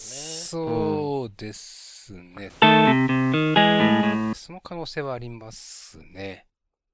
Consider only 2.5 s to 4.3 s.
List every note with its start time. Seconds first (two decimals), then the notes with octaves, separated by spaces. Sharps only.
2.62 D#3 A3 A4
2.87 C3
3.09 C3
3.34 D#3
3.56 E3 G#3 G#4
3.80 A2
4.03 A2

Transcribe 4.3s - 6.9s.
その可能性はありますね。